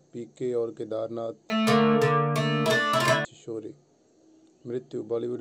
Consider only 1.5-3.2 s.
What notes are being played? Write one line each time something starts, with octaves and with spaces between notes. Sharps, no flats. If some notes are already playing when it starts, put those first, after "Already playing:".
Already playing: A3
D3 A#3
D3
A3
E4
A3 D4
E4
F4
D3 E4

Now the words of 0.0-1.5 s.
पीके और केदारनाथ